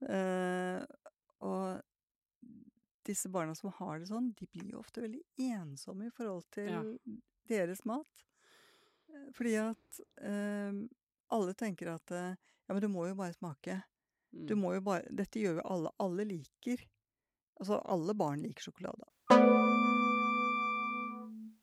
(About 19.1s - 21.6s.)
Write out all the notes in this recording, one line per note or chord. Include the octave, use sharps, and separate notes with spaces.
A3 B3 B4 C5 D5 D6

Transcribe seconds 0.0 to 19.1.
Eh, og disse barna som har det sånn, de blir jo ofte veldig ensomme i forhold til Ja. deres mat. Eh, Fordi at eh, alle tenker at eh, ja, men du må jo bare smake. Mm. Du må jo bare Dette gjør jo alle. Alle liker. Altså, alle barn liker sjokolade.